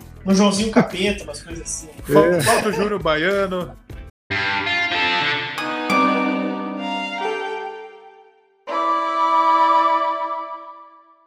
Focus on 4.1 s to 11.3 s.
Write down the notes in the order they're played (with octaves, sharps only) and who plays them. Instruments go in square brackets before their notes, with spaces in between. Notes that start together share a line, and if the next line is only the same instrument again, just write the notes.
[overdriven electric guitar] G2
F4
F3 A4
D3
[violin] B3 D#4 [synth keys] G#5 F#6 G#6 [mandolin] D#6
[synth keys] G3 C4 D4 [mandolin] D6
[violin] F5 A#5
[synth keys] G4 A4 [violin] G5
[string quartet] E4 D5